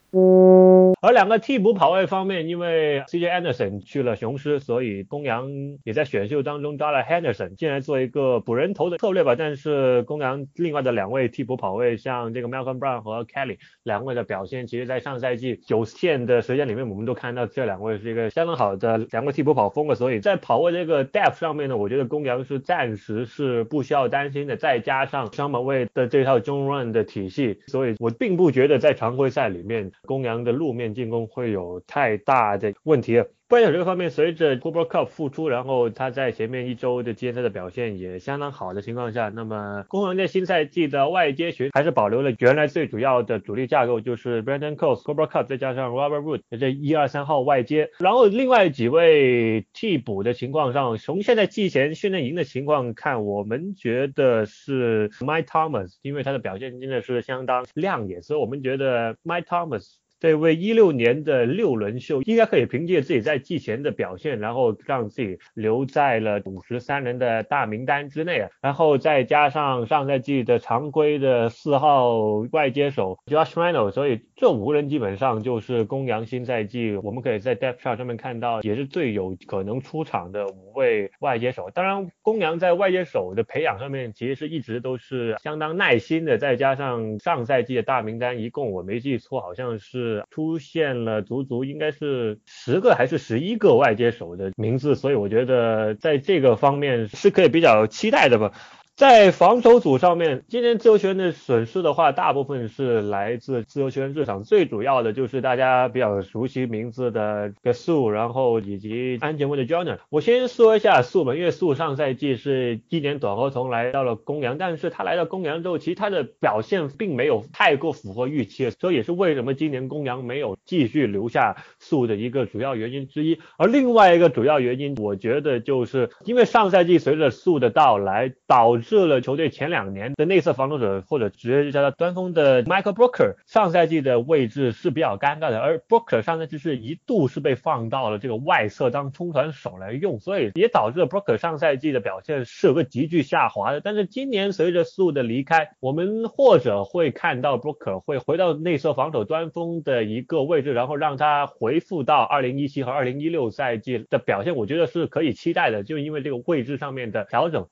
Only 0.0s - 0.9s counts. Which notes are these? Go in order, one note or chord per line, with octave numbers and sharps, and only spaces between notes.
F#3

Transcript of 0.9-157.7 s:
而两个替补跑位方面，因为 CJ Anderson 去了雄狮，所以公羊。也在选秀当中抓了 Henderson 进来做一个补人头的策略吧，但是公羊另外的两位替补跑位，像这个 Malcolm Brown 和 Kelly 两位的表现，其实在上赛季九线的时间里面，我们都看到这两位是一个相当好的两位替补跑锋了，所以在跑位这个 depth 上面呢，我觉得公羊是暂时是不需要担心的，再加上双马位的这套中 run 的体系，所以我并不觉得在常规赛里面公羊的路面进攻会有太大的问题。关键这个方面，随着 Cooper Cup 复出，然后他在前面一周的季前赛的表现也相当好的情况下，那么公牛在新赛季的外接群还是保留了原来最主要的主力架构，就是 Brandon Cooks、Cooper Cup 再加上 Robert Wood 这一二三号外接，然后另外几位替补的情况上，从现在季前训练营的情况看，我们觉得是 Mike Thomas，因为他的表现真的是相当亮眼，所以我们觉得 Mike Thomas。这位一六年的六轮秀应该可以凭借自己在季前的表现，然后让自己留在了五十三人的大名单之内啊。然后再加上上赛季的常规的四号外接手 Josh Reynolds，所以这五个人基本上就是公羊新赛季我们可以在 Depth Chart 上面看到，也是最有可能出场的五位外接手。当然，公羊在外接手的培养上面其实是一直都是相当耐心的，再加上上赛季的大名单一共我没记错好像是。出现了足足应该是十个还是十一个外接手的名字，所以我觉得在这个方面是可以比较期待的吧。在防守组上面，今年自由球员的损失的话，大部分是来自自由球员市场，最主要的就是大家比较熟悉名字的个素，然后以及安全位的 Joner。我先说一下素吧，因为素上赛季是今年短合同来到了公羊，但是他来到公羊之后，其实他的表现并没有太过符合预期，所以也是为什么今年公羊没有继续留下素的一个主要原因之一。而另外一个主要原因，我觉得就是因为上赛季随着素的到来，导致设了球队前两年的内侧防守者，或者直接就叫他端锋的 Michael Brooker，上赛季的位置是比较尴尬的。而 Brooker 上赛季是一度是被放到了这个外侧当冲传手来用，所以也导致了 Brooker 上赛季的表现是有个急剧下滑的。但是今年随着速的离开，我们或者会看到 Brooker 会回到内侧防守端锋的一个位置，然后让他回复到2017和2016赛季的表现，我觉得是可以期待的，就因为这个位置上面的调整。